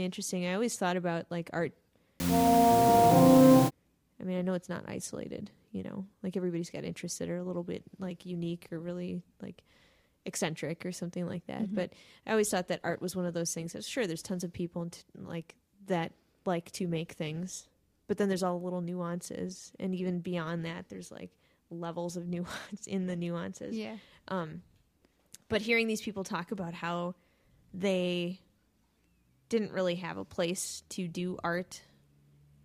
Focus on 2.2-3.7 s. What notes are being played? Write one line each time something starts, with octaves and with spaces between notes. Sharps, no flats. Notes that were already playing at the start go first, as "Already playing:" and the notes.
Already playing: F2
A#3
A#2
C3
G2 A#2
E3
D3 F3 C4
C3 E3